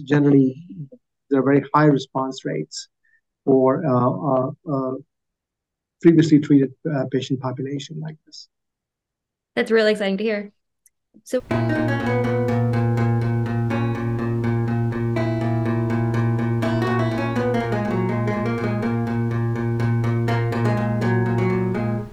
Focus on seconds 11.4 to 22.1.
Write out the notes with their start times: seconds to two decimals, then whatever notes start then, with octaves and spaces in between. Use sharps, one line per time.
11.51 A#2 E4
11.69 D#4
11.75 A#2
11.88 C#4
12.00 A#2
12.06 B3
12.24 A#2 B3
12.48 A#2
12.73 A#2
12.97 A#2
13.21 A#2
13.46 A#2
13.70 A#2 C#4
13.95 A#2
14.19 A#2
14.44 A#2
14.68 A#2
14.92 A#2
15.16 A#2 E4
15.41 A#2
15.65 A#2
15.90 A#2
16.14 A#2
16.39 A#2
16.62 A#2 E4
16.82 F#4
16.87 A#2
16.99 E4
17.11 A#2
17.18 C#4
17.36 A#2 B3
17.54 A#3
17.60 A#2
17.72 G#3
17.85 A#2
17.91 F#3
18.09 A#2 G#3
18.27 G#3
18.33 A#2
18.46 A#3
18.58 A#2
18.64 G#3
18.82 A#2 A#3
19.07 A#2
19.31 A#2
19.56 A#2
19.80 A#2
20.04 A#2
20.28 A#2 A#3
20.52 A#2
20.65 G#3
20.77 A#2
21.01 A#2 F#3
21.26 A#2
21.38 F#3
21.50 A#2
21.75 A#2 G#3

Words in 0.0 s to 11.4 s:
generally there are very high response rates for uh, uh, uh previously treated uh, patient population like this. That's really exciting to hear. So,